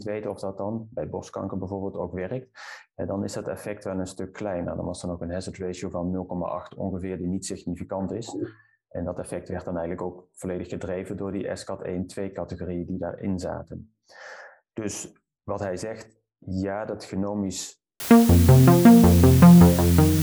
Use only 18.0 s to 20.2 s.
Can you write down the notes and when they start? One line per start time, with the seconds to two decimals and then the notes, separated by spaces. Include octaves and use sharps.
18.11 A#3
18.29 F2
18.49 C3
18.67 F3
18.85 A#3
19.04 F2
19.23 C3
19.42 F3
19.61 F2
19.79 F2
19.98 D#3